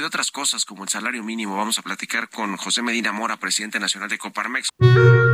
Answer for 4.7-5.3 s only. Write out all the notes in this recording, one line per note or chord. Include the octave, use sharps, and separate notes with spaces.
B2 F#4
A#4